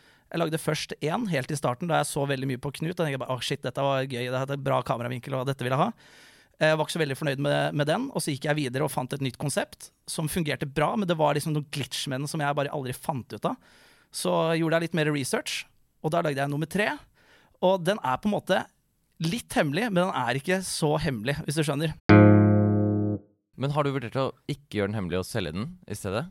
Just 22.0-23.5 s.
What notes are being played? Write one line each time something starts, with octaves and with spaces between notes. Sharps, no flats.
G#2 F3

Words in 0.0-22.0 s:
Jeg lagde først én helt i starten, da jeg så veldig mye på Knut. Og tenkte bare, oh shit, dette var gøy, det hadde bra kameravinkel, og dette vil jeg ha. Jeg var ikke så veldig fornøyd med, med, den, og så gikk jeg videre og fant et nytt konsept som fungerte bra, men det var liksom noen glitch med den som jeg bare aldri fant ut av. Så gjorde jeg litt mer research, og da lagde jeg nummer tre. Og den er på en måte litt hemmelig, men den er ikke så hemmelig, hvis du skjønner.